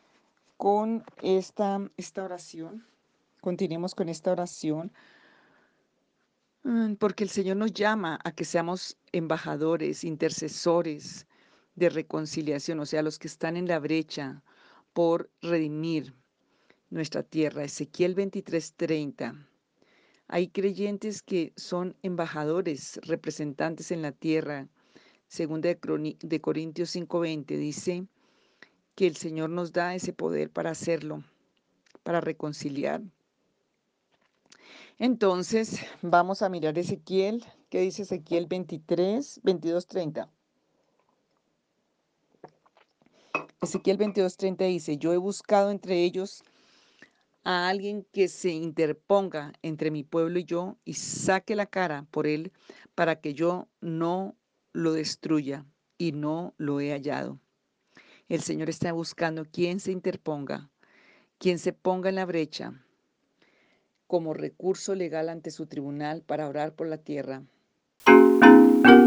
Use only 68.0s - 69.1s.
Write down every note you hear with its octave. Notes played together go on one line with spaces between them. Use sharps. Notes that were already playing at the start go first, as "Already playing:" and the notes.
A#3 C#4 F#4 G#4 A#5 C6
A#3 C4 D4 E4 G#4 A#5
B3 C#4 F4 G4 A#4 F#5